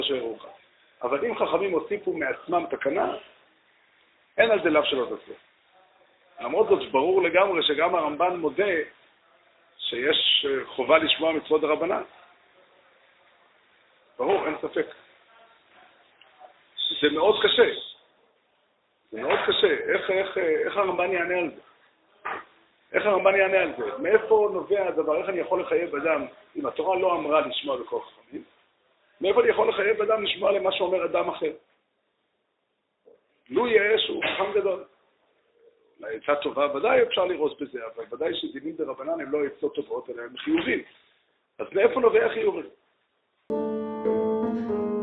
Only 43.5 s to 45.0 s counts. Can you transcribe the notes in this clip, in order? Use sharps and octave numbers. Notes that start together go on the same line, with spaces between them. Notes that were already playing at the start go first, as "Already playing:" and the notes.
Already playing: A3 D4
A3
A#3
G#3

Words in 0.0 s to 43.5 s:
אשר יראוך. אבל אם חכמים הוסיפו מעצמם תקנה, אין על זה לאו שלא תסור. למרות זאת, ברור לגמרי שגם הרמב"ן מודה שיש חובה לשמוע מצוות הרבנן. ברור, אין ספק. זה מאוד קשה. זה מאוד קשה. איך, איך, איך הרמב"ן יענה על זה? איך הרמב"ן יענה על זה? מאיפה נובע הדבר? איך אני יכול לחייב אדם, אם התורה לא אמרה לשמוע לכל חכמים, מאיפה אני יכול לחייב אדם לשמוע למה שאומר אדם אחר? לו יש, הוא חכם גדול. לעצה טובה, ודאי אפשר לראות בזה, אבל ודאי שדינים דרבנן הם לא עצות טובות, אלא הם חיובים. אז מאיפה נובע החיוב הזה?